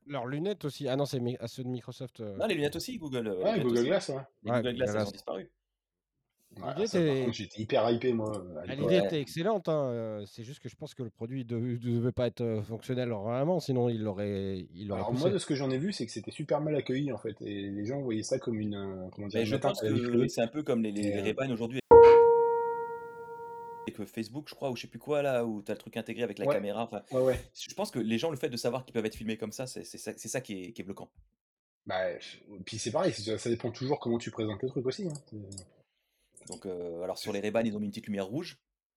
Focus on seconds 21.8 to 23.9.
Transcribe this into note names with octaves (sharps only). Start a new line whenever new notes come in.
A#4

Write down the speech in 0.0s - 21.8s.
Leurs lunettes aussi. Ah non, c'est mi- à ceux de Microsoft. euh. Non, les lunettes aussi, Google. euh, Ouais, Google aussi. Glass, ouais. Google Glass, Glass. elles ont disparu. Ouais, ça, par contre, j'étais hyper hypé, moi. à Ah, l'époque. L'idée était excellente. hein, euh, C'est juste que je pense que le produit ne devait pas être euh, fonctionnel vraiment, sinon il l'aurait il Alors, poussé. moi, de ce que j'en ai vu, c'est que c'était super mal accueilli, en fait. Et les gens voyaient ça comme une. euh, Comment dire, une je pense que c'est un peu comme les, les, Ray-Ban aujourd'hui